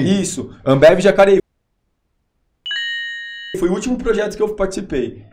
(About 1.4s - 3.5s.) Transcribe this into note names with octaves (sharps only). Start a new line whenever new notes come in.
F#7
G#6
A#6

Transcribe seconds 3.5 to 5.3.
Foi o último projeto que eu participei.